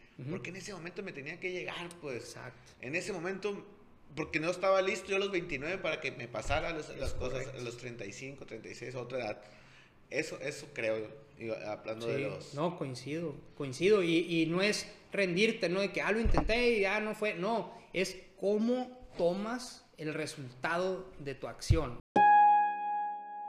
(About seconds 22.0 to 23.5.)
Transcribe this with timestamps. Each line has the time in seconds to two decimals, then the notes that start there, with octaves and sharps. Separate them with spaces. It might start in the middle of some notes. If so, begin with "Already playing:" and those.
22.16 G#5